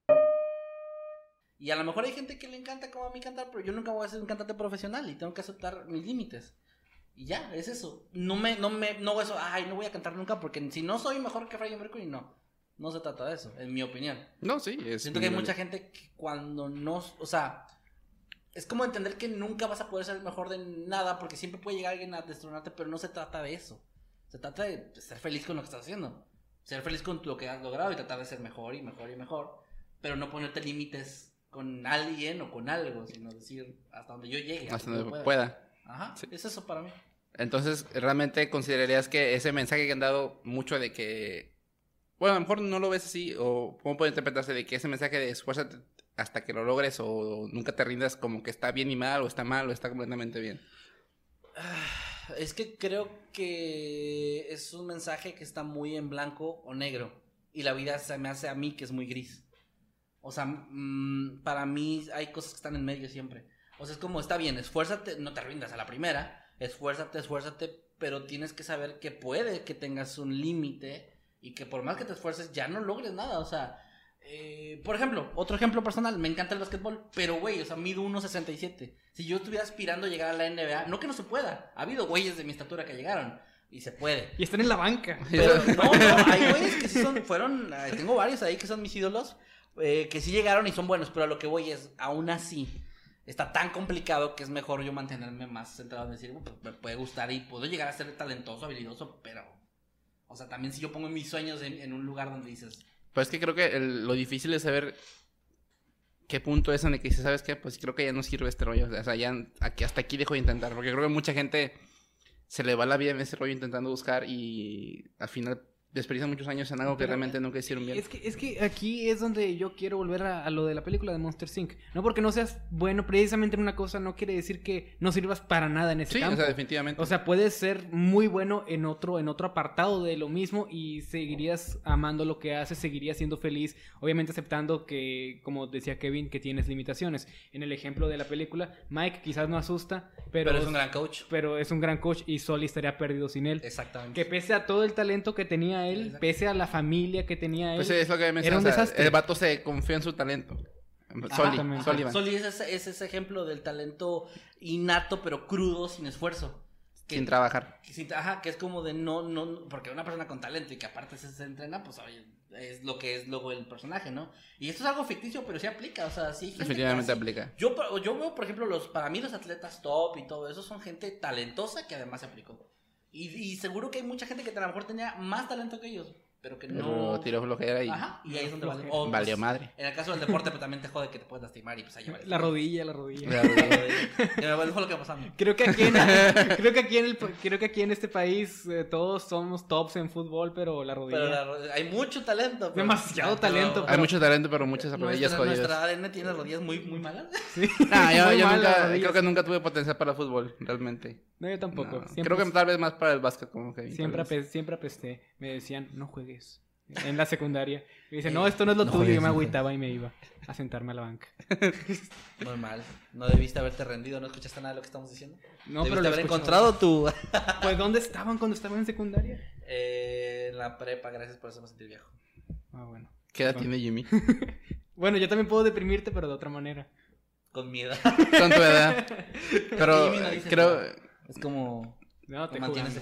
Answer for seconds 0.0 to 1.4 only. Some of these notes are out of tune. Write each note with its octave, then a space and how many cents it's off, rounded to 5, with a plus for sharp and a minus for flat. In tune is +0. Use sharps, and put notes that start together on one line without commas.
D#5 -35